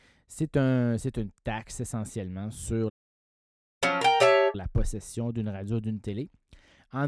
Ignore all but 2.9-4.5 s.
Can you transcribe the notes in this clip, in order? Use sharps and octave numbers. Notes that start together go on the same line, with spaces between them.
F3 F#3 C#4
A#4 G5
G4 C#5 E5 A5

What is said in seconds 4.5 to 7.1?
la possession d'une radio d'une télé. En